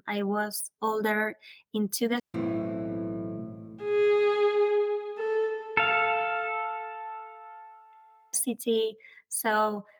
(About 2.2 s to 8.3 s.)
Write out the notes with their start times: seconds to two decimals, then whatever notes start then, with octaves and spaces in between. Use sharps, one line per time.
2.34 B1 A2 E3 C4
3.83 G#4
5.18 A4
5.77 A4 F5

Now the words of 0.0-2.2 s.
I was older into the